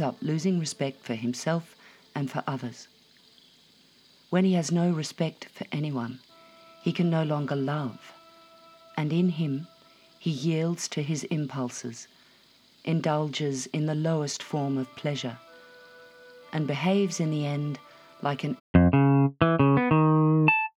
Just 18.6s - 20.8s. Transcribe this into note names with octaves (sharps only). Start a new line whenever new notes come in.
F2
C#3
E3
C#3
B3
D#3
A5